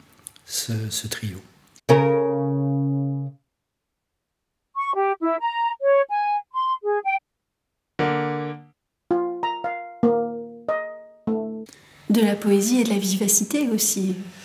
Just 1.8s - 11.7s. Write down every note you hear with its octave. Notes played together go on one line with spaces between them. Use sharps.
C#3 C#4 A#4
C#6
G4
E4
A#5
C#5
G#5
C6
G#4
G5
D3 A#3
F4
A#5
F5
A#3
D#5
A3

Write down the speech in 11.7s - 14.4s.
De la poésie et de la vivacité aussi.